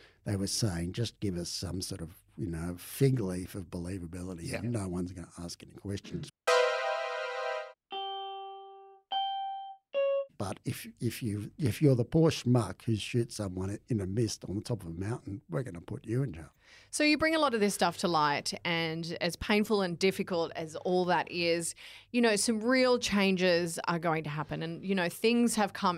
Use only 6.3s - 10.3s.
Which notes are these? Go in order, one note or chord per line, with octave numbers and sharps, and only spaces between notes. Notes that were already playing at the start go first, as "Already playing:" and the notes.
B4 C5 D#5 E5 G5 F6
G4
G5
C#5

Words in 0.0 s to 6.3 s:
They were saying, just give us some sort of, you know, fig leaf of believability, Yeah. and no one's going to ask any questions.